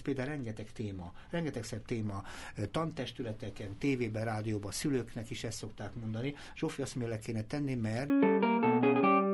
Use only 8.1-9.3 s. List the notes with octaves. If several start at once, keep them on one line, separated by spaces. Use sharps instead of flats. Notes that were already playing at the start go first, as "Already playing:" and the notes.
Already playing: C#4
G3 A4
A#3 A#4
B2 A4
C#4 G#4
G#4
G3 G4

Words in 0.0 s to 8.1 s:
például rengeteg téma, rengeteg szebb téma, tantestületeken, tévében, rádióban, szülőknek is ezt szokták mondani. Zsófi azt mondja, le kéne tenni, mert,